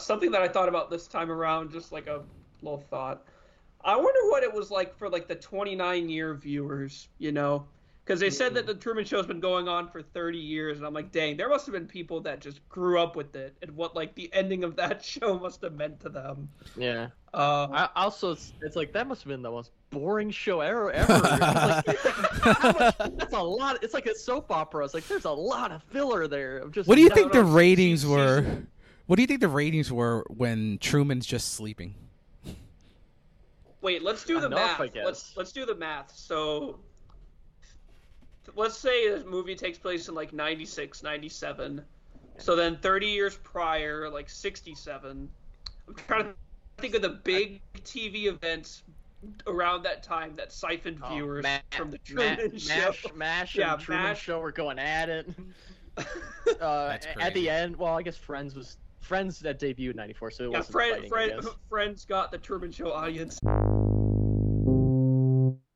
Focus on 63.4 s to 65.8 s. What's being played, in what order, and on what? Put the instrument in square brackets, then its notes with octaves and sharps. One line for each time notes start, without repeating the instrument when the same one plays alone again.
[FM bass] G#1
[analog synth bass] C3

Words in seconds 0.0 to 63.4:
Something that I thought about this time around, just like a little thought. I wonder what it was like for like the 29 year viewers, you know, because they said that the Truman Show's been going on for 30 years, and I'm like, dang, there must have been people that just grew up with it, and what like the ending of that show must have meant to them. Yeah. Uh, I, also, it's, it's like that must have been the most boring show ever. ever. Like, how much- that's a lot. It's like a soap opera. It's like there's a lot of filler there. Of just What do you think the ratings season- were? What do you think the ratings were when Truman's just sleeping? wait, let's do the Enough, math. I guess. Let's let's do the math. So, let's say this movie takes place in like 96, 97. So then 30 years prior, like 67. I'm trying to think of the big TV events around that time that siphoned Oh, viewers Ma- from the Ma- Truman Show. Mash, Mash, Yeah, and Truman MASH. Show were going at it. Uh, That's at the end, well, I guess Friends was Friends that debuted in '94, so it Yeah, wasn't friend, fighting, friend, friends got the Truman Show audience.